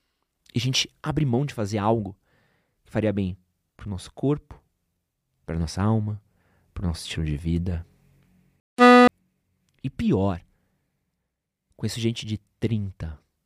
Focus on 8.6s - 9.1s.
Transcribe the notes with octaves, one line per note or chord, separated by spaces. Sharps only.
B3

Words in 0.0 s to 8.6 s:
E a gente abre mão de fazer algo que faria bem para o nosso corpo, para nossa alma, para o nosso estilo de vida.